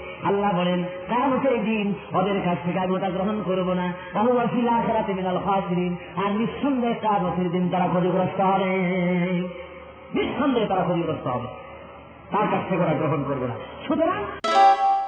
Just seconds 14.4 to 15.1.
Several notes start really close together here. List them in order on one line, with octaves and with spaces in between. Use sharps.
E5 E4 C#5 G4